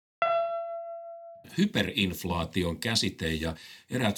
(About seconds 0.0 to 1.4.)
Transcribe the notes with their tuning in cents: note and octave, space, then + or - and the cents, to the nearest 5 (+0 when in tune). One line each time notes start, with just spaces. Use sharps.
E5 +40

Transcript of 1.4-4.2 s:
hyperinflaation käsite ja eräät